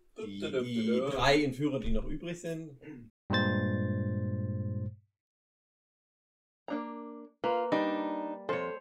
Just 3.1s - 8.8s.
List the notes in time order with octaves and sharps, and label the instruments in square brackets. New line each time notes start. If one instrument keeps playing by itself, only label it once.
[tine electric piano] G2 A#2 G#3 C5 A6
[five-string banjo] A#3 D4 A#5
[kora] A#3 [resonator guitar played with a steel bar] F4 [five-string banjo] B4
[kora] G3 [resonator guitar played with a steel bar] D4 D#4
[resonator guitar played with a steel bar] F2 [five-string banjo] A4 [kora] C5 C#5